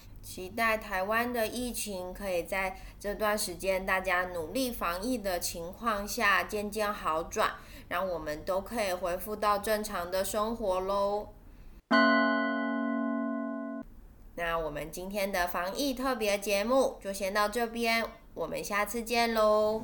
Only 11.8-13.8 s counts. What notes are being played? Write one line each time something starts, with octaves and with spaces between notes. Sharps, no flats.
A#3 C#4 E5 C6 F#6 B6